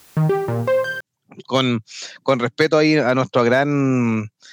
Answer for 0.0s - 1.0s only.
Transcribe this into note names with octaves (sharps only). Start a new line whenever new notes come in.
D#3
G4
A#2
C5
G6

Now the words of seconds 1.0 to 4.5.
con, con respeto ahí a nuestro gran